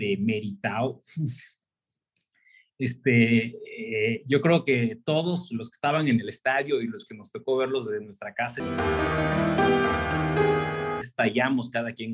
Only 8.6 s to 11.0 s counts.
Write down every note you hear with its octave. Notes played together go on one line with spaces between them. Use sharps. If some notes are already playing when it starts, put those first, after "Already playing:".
Already playing: D#3 G3 B3 E4 G4
D#2 G4
D#4
D#3
D#4
G3
E4
B3 G4
D#2
D#3
G#4